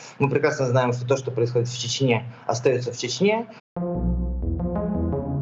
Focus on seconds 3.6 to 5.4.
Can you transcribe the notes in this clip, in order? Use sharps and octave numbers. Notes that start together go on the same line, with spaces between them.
F3
B1
E2
F3
G#3
E2
C#3